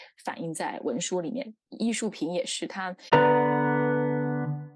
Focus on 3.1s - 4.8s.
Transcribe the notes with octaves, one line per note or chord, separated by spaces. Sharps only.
D3 B3 B4 D5 A#5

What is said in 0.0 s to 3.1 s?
反映在文书里面。艺术品也是，它